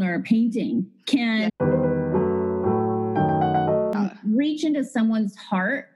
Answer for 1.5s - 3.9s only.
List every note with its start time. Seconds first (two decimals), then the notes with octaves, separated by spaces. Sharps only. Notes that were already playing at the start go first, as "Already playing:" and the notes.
1.60 E2 D#3 G3 B4
1.71 C5
1.83 B4
2.12 F#2 F#3 A3
2.64 A2 F#3 A3
3.15 F#2 D#3 F#3 A3 G5
3.29 G5
3.41 F#5
3.54 F#5
3.67 F#3 A3 D#5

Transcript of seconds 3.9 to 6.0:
yeah. reach into someone's heart